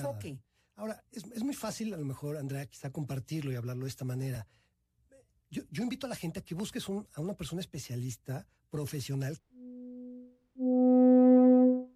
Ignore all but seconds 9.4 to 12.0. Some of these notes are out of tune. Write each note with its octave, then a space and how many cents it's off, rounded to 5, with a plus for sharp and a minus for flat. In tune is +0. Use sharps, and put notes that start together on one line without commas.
B3 +10
B3 +40